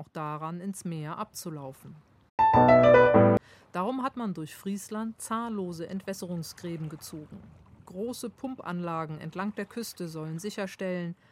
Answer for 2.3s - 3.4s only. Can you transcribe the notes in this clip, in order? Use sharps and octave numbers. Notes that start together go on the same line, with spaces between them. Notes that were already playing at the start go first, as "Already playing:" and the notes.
A5
B1 B2 B3 A5
E5
D5
B4
D5
A2 G3 B3